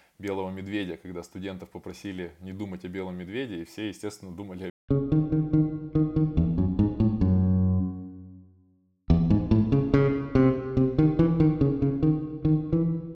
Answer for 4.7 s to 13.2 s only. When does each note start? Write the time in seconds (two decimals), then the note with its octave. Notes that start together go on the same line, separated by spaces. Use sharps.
4.90 C#3
5.12 D#3
5.32 D#3
5.53 D#3
5.95 D#3
6.16 D#3
6.37 E2
6.58 F#2
6.79 G#2
7.00 A2
7.21 F#2
9.10 E2
9.30 G#2
9.51 A2
9.72 C#3
9.94 C#3
10.35 C3
10.77 C3
10.98 D#3
11.19 E3
11.40 D#3
11.61 C#3
11.82 C#3
12.03 D#3
12.45 D#3
12.73 E3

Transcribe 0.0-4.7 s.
белого медведя, когда студентов попросили не думать о белом медведе, и все, естественно, думали о